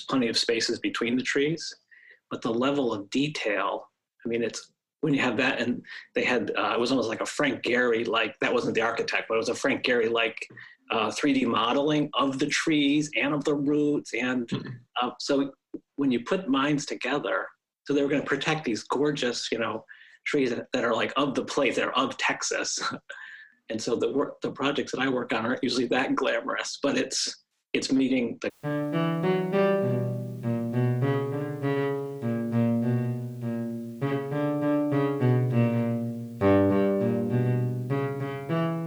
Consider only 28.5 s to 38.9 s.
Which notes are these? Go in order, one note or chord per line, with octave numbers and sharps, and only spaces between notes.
D3
E3
F#3
G3
B2
A#2
B2
C#3
D3
C#3
A#2
A#2
B2
A#2
C#3
D3
D3
C#3
B2
A#2
G2
G2
A#2
B2
C#3
C#3
E3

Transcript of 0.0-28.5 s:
plenty of spaces between the trees. But the level of detail, I mean, it's when you have that, and they had, uh, it was almost like a Frank Gehry, like, that wasn't the architect, but it was a Frank Gehry, like, uh, 3D modeling of the trees and of the roots. And mm-hmm. uh, so when you put minds together, so they were going to protect these gorgeous, you know, trees that, that are like of the place, that are of Texas. and so the work, the projects that I work on aren't usually that glamorous, but it's it's meeting the